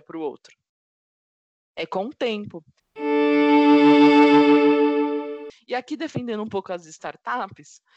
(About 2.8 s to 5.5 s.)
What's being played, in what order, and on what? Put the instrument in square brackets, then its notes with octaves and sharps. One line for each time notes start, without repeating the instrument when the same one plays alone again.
[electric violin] D4 A4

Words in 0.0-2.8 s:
para o outro. É com o tempo.